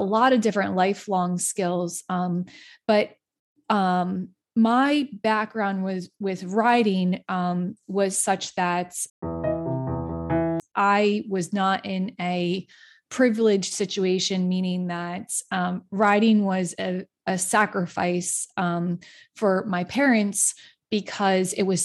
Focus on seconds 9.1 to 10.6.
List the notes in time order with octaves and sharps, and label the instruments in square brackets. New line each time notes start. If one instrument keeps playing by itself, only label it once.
[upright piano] E2
E3 D#5
C3
E2
E2
E3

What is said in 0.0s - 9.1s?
lot of different lifelong skills. Um, but um, my background was with riding um, was such that